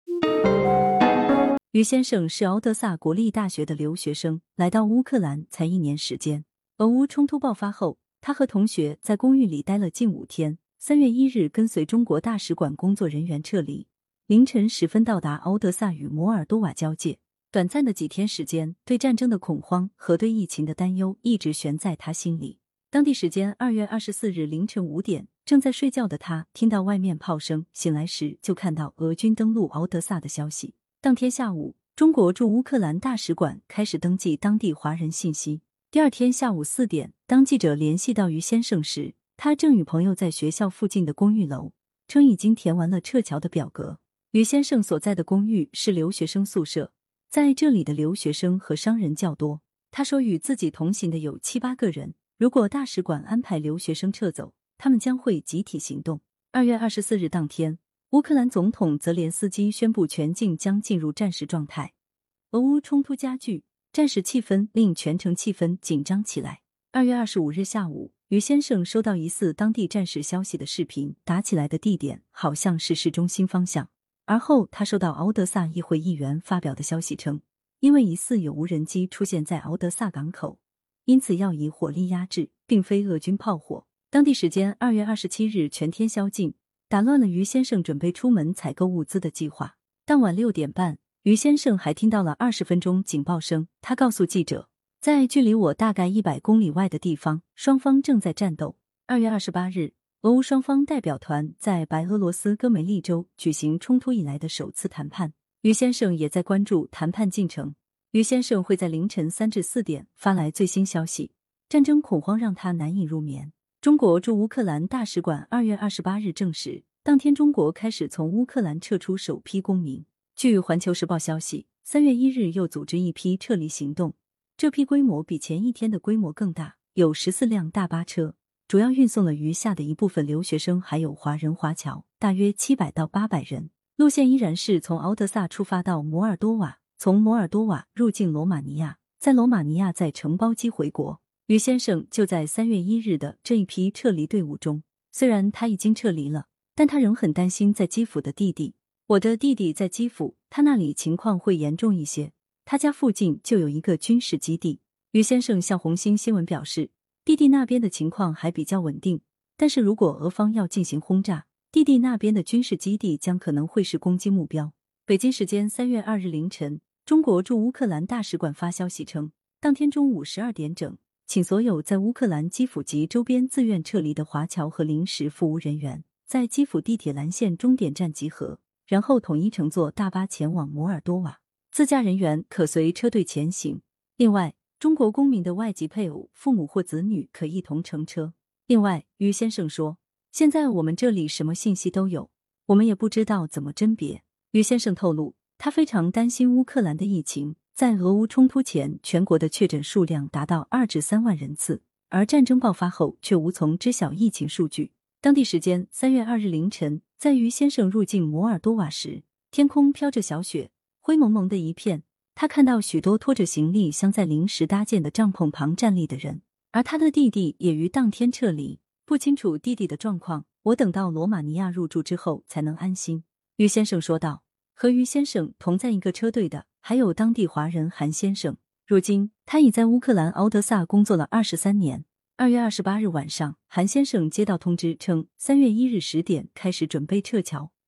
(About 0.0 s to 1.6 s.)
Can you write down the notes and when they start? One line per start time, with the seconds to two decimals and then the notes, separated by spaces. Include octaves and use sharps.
0.08 F4
0.23 D#4 A4
0.44 C#2 G3 C5
0.64 F#5
1.01 B3 D#4 G#4 A5
1.29 C#4 C#5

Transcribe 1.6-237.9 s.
于先生是敖德萨国立大学的留学生，来到乌克兰才一年时间。俄乌冲突爆发后，他和同学在公寓里待了近五天。三月一日，跟随中国大使馆工作人员撤离，凌晨时分到达敖德萨与摩尔多瓦交界。短暂的几天时间，对战争的恐慌和对疫情的担忧一直悬在他心里。当地时间二月二十四日凌晨五点，正在睡觉的他听到外面炮声，醒来时就看到俄军登陆敖德萨的消息。当天下午，中国驻乌克兰大使馆开始登记当地华人信息。第二天下午四点，当记者联系到于先生时，他正与朋友在学校附近的公寓楼，称已经填完了撤侨的表格。于先生所在的公寓是留学生宿舍。在这里的留学生和商人较多。他说，与自己同行的有七八个人。如果大使馆安排留学生撤走，他们将会集体行动。二月二十四日当天，乌克兰总统泽连斯基宣布全境将进入战时状态。俄乌冲突加剧，战时气氛令全城气氛紧张起来。二月二十五日下午，于先生收到疑似当地战时消息的视频，打起来的地点好像是市中心方向。而后，他收到敖德萨议会议员发表的消息称，因为疑似有无人机出现在敖德萨港口，因此要以火力压制，并非俄军炮火。当地时间二月二十七日全天宵禁，打乱了于先生准备出门采购物资的计划。当晚六点半，于先生还听到了二十分钟警报声。他告诉记者，在距离我大概一百公里外的地方，双方正在战斗。二月二十八日。俄乌双方代表团在白俄罗斯戈梅利州举行冲突以来的首次谈判。于先生也在关注谈判进程。于先生会在凌晨三至四点发来最新消息。战争恐慌让他难以入眠。中国驻乌克兰大使馆二月二十八日证实，当天中国开始从乌克兰撤出首批公民。据环球时报消息，三月一日又组织一批撤离行动，这批规模比前一天的规模更大，有十四辆大巴车。主要运送了余下的一部分留学生，还有华人华侨，大约七百到八百人。路线依然是从敖德萨出发到摩尔多瓦，从摩尔多瓦入境罗马尼亚，在罗马尼亚再乘包机回国。于先生就在三月一日的这一批撤离队伍中。虽然他已经撤离了，但他仍很担心在基辅的弟弟。我的弟弟在基辅，他那里情况会严重一些。他家附近就有一个军事基地。于先生向红星新闻表示。弟弟那边的情况还比较稳定，但是如果俄方要进行轰炸，弟弟那边的军事基地将可能会是攻击目标。北京时间三月二日凌晨，中国驻乌克兰大使馆发消息称，当天中午十二点整，请所有在乌克兰基辅及周边自愿撤离的华侨和临时服务人员在基辅地铁蓝线终点站集合，然后统一乘坐大巴前往摩尔多瓦，自驾人员可随车队前行。另外。中国公民的外籍配偶、父母或子女可一同乘车。另外，于先生说：“现在我们这里什么信息都有，我们也不知道怎么甄别。”于先生透露，他非常担心乌克兰的疫情。在俄乌冲突前，全国的确诊数量达到二至三万人次，而战争爆发后却无从知晓疫情数据。当地时间三月二日凌晨，在于先生入境摩尔多瓦时，天空飘着小雪，灰蒙蒙的一片。他看到许多拖着行李箱在临时搭建的帐篷旁站立的人，而他的弟弟也于当天撤离。不清楚弟弟的状况，我等到罗马尼亚入住之后才能安心。于先生说道。和于先生同在一个车队的还有当地华人韩先生。如今他已在乌克兰敖德萨工作了二十三年。二月二十八日晚上，韩先生接到通知称，三月一日十点开始准备撤侨，